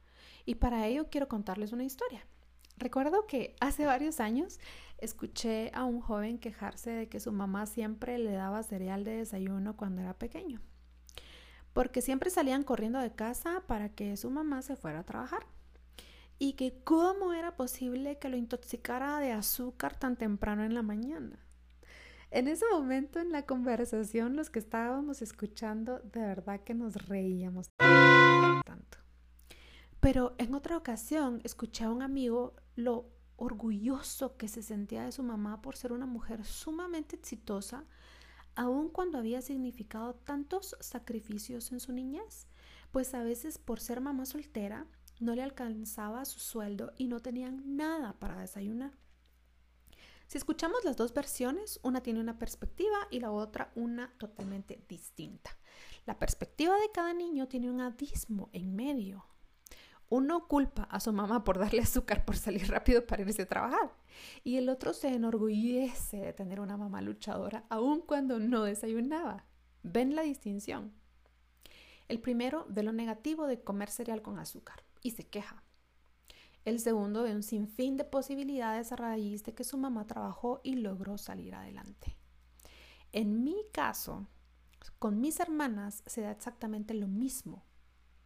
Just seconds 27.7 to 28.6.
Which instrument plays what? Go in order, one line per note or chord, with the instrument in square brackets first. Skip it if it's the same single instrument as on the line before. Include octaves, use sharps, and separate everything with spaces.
[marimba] C#3 C#4 C5 [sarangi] F4 [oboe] B4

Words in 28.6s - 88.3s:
tanto. Pero en otra ocasión escuché a un amigo lo orgulloso que se sentía de su mamá por ser una mujer sumamente exitosa, aun cuando había significado tantos sacrificios en su niñez, pues a veces por ser mamá soltera no le alcanzaba su sueldo y no tenían nada para desayunar. Si escuchamos las dos versiones, una tiene una perspectiva y la otra una totalmente distinta. La perspectiva de cada niño tiene un abismo en medio. Uno culpa a su mamá por darle azúcar por salir rápido para irse a trabajar y el otro se enorgullece de tener una mamá luchadora aun cuando no desayunaba. ¿Ven la distinción? El primero ve lo negativo de comer cereal con azúcar y se queja. El segundo ve un sinfín de posibilidades a raíz de que su mamá trabajó y logró salir adelante. En mi caso, con mis hermanas se da exactamente lo mismo.